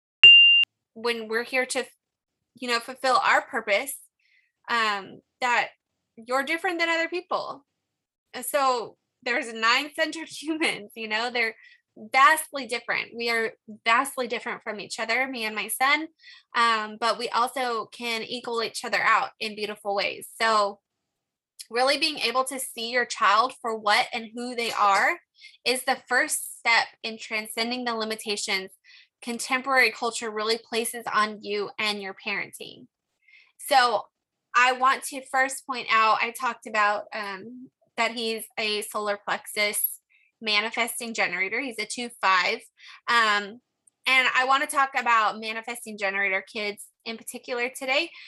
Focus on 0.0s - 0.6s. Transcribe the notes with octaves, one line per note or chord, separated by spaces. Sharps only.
F7